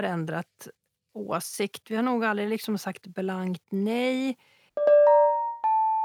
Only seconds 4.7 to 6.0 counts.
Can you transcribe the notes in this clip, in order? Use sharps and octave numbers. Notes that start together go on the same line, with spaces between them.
D5
D5
A#5
A5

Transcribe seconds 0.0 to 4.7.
ändrat åsikt. Vi har nog aldrig liksom sagt blankt nej.